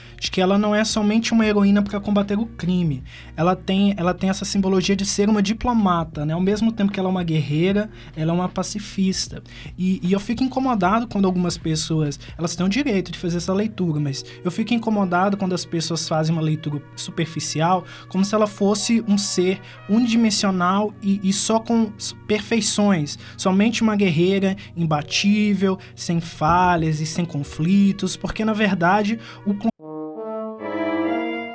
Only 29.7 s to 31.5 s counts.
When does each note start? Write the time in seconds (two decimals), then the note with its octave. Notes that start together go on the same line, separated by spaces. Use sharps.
29.80 D#3
30.16 A3
30.60 G#2 E4 D5
31.06 A#3 F5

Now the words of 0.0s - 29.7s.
de que ela não é somente uma heroína para combater o crime. Ela tem, ela tem essa simbologia de ser uma diplomata, né? Ao mesmo tempo que ela é uma guerreira, ela é uma pacifista. E, e eu fico incomodado quando algumas pessoas, elas têm o direito de fazer essa leitura, mas eu fico incomodado quando as pessoas fazem uma leitura superficial, como se ela fosse um ser ser unidimensional e, e só com perfeições, somente uma guerreira imbatível, sem falhas e sem conflitos, porque na verdade o,